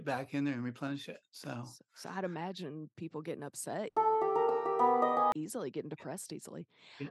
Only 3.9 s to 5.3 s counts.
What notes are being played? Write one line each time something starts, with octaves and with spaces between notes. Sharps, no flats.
A4
G4
A#4
E6
G4
B3
D#5
G#5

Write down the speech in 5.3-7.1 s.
easily, getting depressed easily. Yeah.